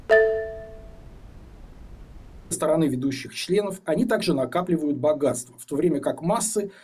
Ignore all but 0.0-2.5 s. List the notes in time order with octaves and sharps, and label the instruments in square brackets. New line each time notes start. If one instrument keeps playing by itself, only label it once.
[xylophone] A4 E5 A6